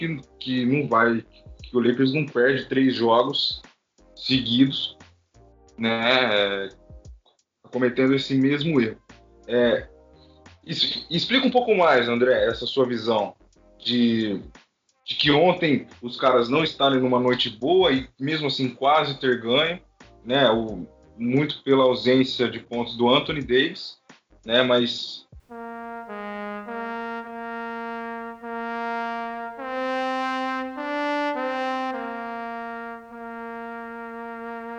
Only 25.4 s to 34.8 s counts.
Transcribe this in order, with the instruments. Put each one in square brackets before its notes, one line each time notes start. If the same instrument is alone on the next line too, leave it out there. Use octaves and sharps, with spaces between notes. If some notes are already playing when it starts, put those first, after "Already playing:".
[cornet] A#3
G#3
A#3
A#3
A#3
C4
D4
C4
A#3
A#3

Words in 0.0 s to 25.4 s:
que, que não vai, que o Lakers não perde três jogos seguidos, né, cometendo esse mesmo erro. É, explica um pouco mais, André, essa sua visão de, de que ontem os caras não estarem numa noite boa e mesmo assim quase ter ganho, né? O, muito pela ausência de pontos do Anthony Davis, né? Mas